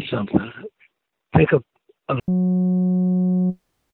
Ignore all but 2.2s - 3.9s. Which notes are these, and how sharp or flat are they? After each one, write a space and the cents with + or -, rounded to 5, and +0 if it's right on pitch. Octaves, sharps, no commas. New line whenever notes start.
F#3 -25